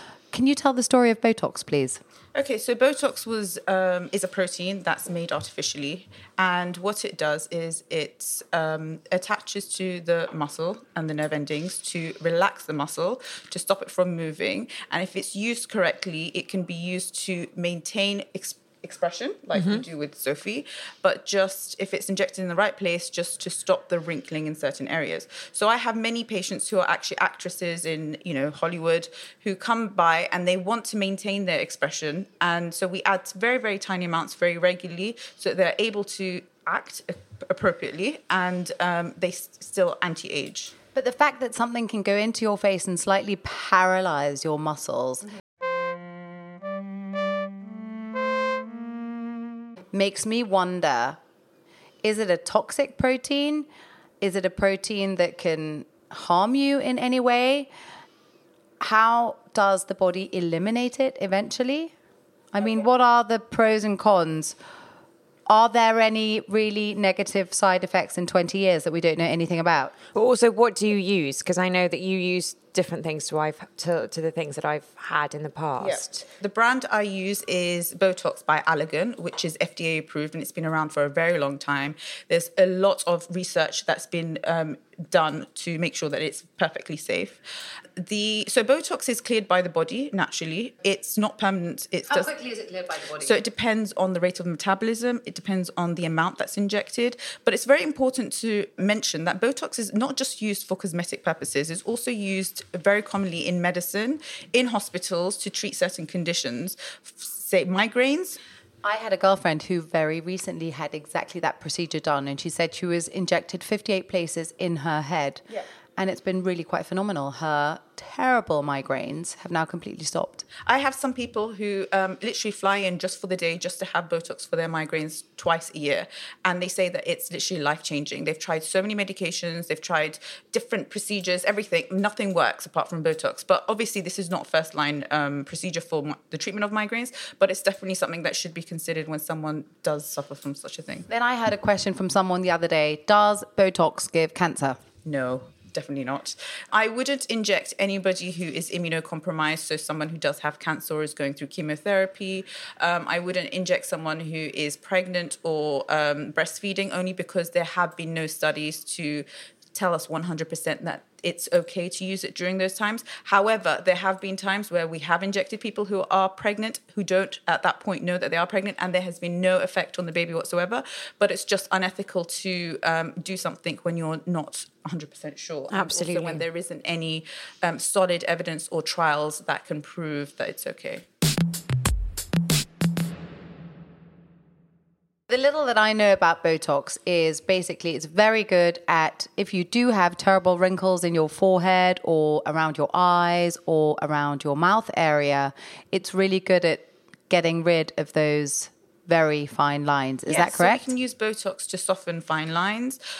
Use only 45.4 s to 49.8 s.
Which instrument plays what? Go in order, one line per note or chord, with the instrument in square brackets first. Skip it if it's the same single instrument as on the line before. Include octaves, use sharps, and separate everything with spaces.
[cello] F3 [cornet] C5
[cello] G3 [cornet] D5
[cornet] D5
[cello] A3
[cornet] C5
[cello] A#3